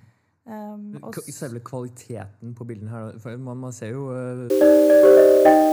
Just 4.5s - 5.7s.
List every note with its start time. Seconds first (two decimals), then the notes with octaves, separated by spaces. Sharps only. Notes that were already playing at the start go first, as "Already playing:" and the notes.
Already playing: D#4 G4 C5
4.61 D#4 D5
4.90 D5
5.03 G4 C5
5.17 D#5
5.45 D#4 D#5 G5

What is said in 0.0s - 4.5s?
Um, og K- s- Selve kvaliteten på bildene her for man, man ser jo uh,